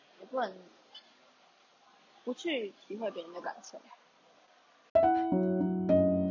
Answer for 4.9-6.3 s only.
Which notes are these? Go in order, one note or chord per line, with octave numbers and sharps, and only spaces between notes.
E5
E4 F#5
F#3
F#3
F#2 D#5